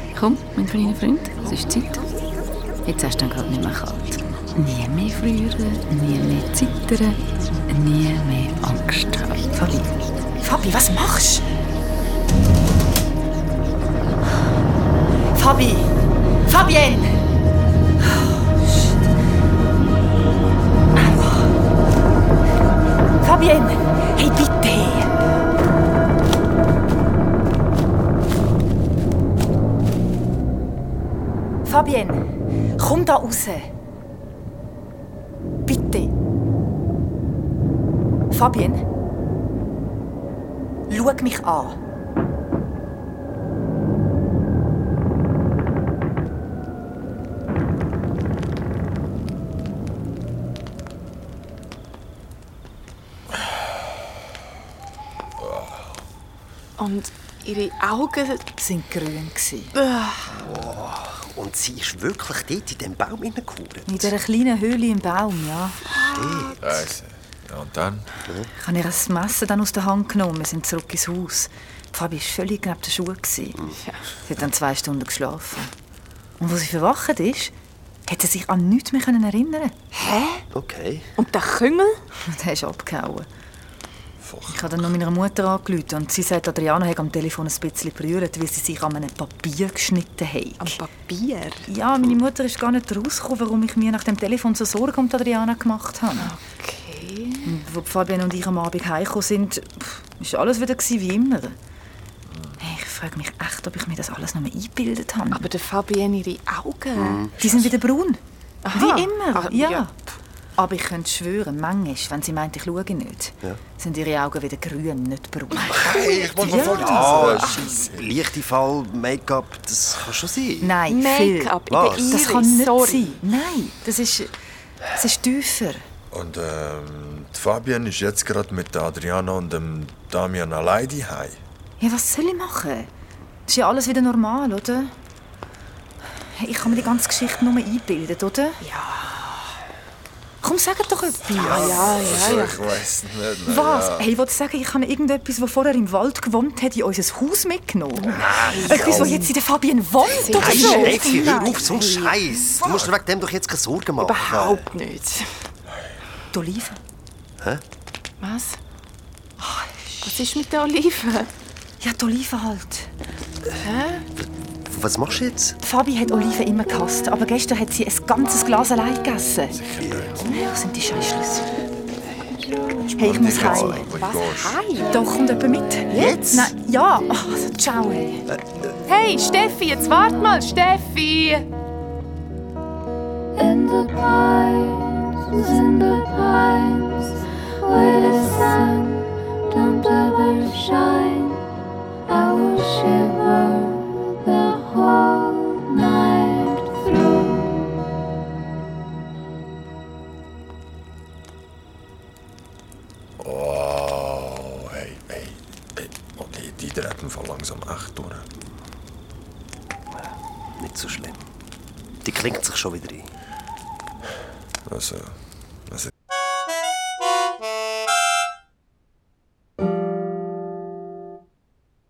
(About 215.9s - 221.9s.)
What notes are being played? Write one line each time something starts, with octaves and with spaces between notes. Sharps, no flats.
C#5 F#5
E4
F#5
F4 F#4 B4
A3
F5 G5 E6
F3 G3 D5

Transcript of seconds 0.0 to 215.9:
Komm, mein kleiner Freund, es ist Zeit. Jetzt hast du dann gerade nicht mehr kalt. Nie mehr frieren, nie mehr zittern, nie mehr Angst haben. Fabi, Fabi, was machst du? Fabi! Fabienne! Aua. Fabienne! Hey, bitte! Fabienne, komm da raus! Bitte! Fabienne? Schau mich an. Und ihre Augen. sind grün. Und sie ist wirklich dort in diesem Baum hineingekuret. In dieser kleinen Höhle im Baum, ja. Scheiße. Ja, und dann? Ich habe ihr das Messer dann aus der Hand genommen. Wir sind zurück ins Haus. Die Fabi war völlig neben den Schuhen. Sie hat dann zwei Stunden geschlafen. Und als sie verwacht ist, hat sie sich an nichts mehr können erinnern Okay. Und der Küngel? Und er ist abgehauen. Ich habe dann noch meiner Mutter angerufen und sie sagt, Adriana hat am Telefon ein bisschen berührt, weil sie sich an einem Papier geschnitten hat. Am Papier? Ja, meine Mutter ist gar nicht rausgekommen, warum ich mir nach dem Telefon so Sorgen um Adriana gemacht habe. Okay. Und Als Fabian und ich am Abend heimgekommen sind, war alles wieder wie immer. Hey, Ich frage mich echt, ob ich mir das alles noch mal eingebildet habe. Aber der Fabienne, ihre Augen. Die sind wieder braun. Aha. Wie immer, Ah, ja. ja. Aber ich könnte schwören, manchmal, wenn sie meint, ich schaue nicht, sind ihre Augen wieder grün, nicht braun. Hey, ich wollte mal voll Ah, leichte Fall, Make-up, das kann schon sein. Nein. Make-up in der Iris. Das kann nicht Sorry. sein. Nein, das ist, das ist tiefer. Und ähm, Fabian ist jetzt gerade mit der Adriana und dem Damian allein daheim. Ja, was soll ich machen? Das ist ja alles wieder normal, oder? Ich kann mir die ganze Geschichte nur einbilden, oder? Ja. Komm, sag doch etwas. Ja, ja, Also, ich weiß nicht. na Was? Ja. Hey, ich wollte sagen, ich habe irgendetwas, das vorher im Wald gewohnt hat, in unser Haus mitgenommen. Nein, Etwas, das jetzt in der Fabian wohnt oder so. Steffi, hör auf, so einen Scheiß. Du musst dir wegen dem doch jetzt keine Sorgen machen. Überhaupt nicht. Die Olive. Was? Was ist mit der Olive? Ja, die Olive halt. Was machst du jetzt? Fabi hat Oliven immer gehasst, aber gestern hat sie ein ganzes Glas allein gegessen. Wo sind die Scheißschlüssel? Hey, ich muss heim. Wo du gehst. Doch, kommt jemand mit? Jetzt? Nein, ja. Ach, also, ciao. Hey. Hey, Steffi, jetzt wart mal, Steffi! In the pines, in the pines, where also